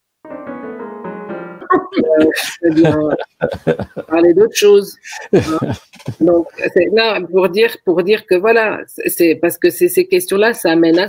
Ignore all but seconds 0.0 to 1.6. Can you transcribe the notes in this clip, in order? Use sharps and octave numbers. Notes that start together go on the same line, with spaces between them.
D#4
C4 D4
B3 C#4
A3 B3
G#3 A#3
F#3 G#3
F3 G3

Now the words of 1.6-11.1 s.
euh, parler d'autre chose. Hein. Donc, non, pour dire, pour dire que voilà, c'est parce que ces questions-là, ça amène à